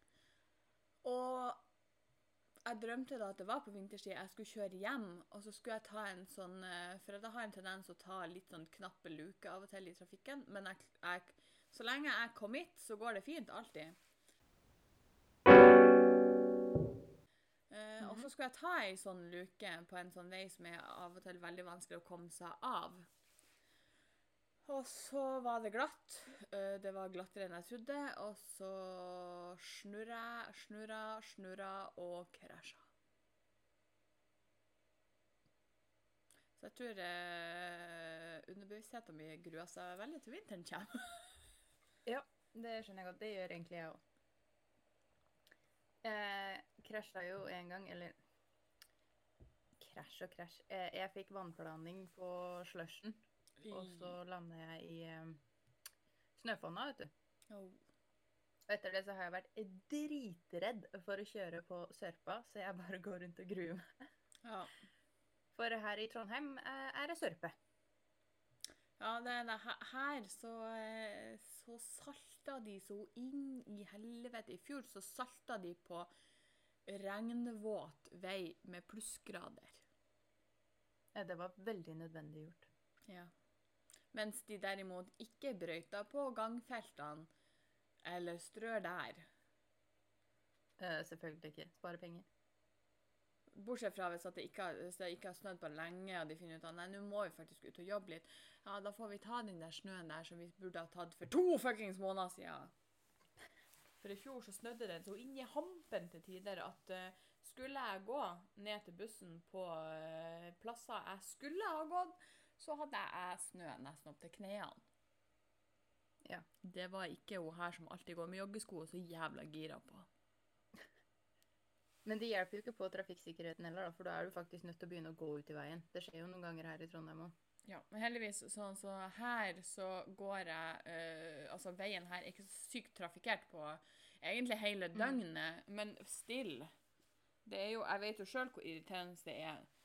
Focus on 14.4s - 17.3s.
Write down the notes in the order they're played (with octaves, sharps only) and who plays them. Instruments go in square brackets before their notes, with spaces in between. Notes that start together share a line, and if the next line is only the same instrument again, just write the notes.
[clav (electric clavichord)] G3 B3 C#4 F#4 B4